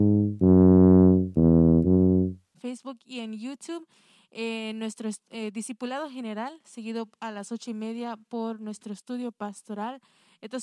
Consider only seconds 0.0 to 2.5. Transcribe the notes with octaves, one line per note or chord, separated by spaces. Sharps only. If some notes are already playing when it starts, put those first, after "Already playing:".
Already playing: G#2
F#2
E2
F#2